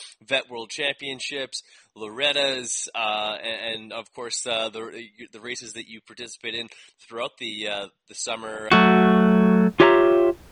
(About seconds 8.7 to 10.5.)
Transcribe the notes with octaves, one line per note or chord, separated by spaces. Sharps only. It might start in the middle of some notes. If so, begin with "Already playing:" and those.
F#3 A3 F#4
F4 G4 C#5 E5 F#5 A#5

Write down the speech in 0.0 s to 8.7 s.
Vet World Championships, Loretta's, uh, and, and, of course uh, the the races that you participate in throughout the uh, the summer.